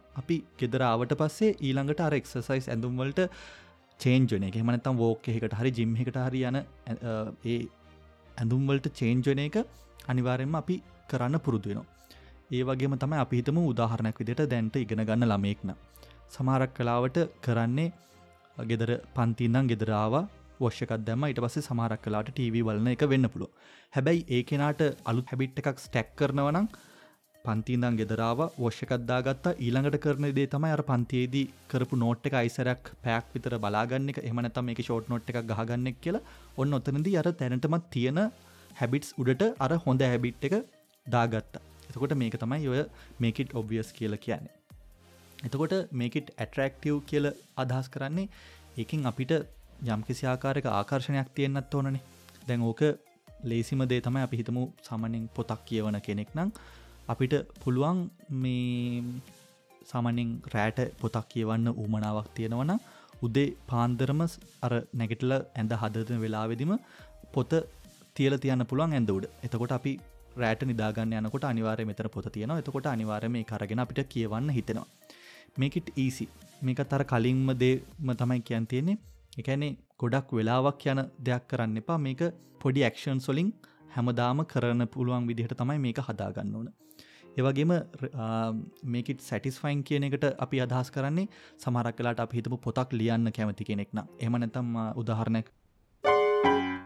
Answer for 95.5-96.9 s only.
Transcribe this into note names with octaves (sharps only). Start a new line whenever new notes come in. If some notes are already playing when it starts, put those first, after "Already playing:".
G#4 D5 F#5 C6
F#2 G5 B5